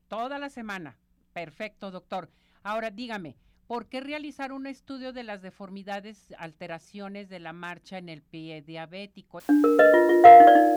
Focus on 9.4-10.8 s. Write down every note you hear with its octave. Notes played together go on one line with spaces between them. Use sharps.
D4
A#4
B4 D#5
F4
F4
A#4 F5
D#4
D5
D#4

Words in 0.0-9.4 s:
Toda la semana. Perfecto, doctor. Ahora dígame, ¿por qué realizar un estudio de las deformidades, alteraciones de la marcha en el pie diabético?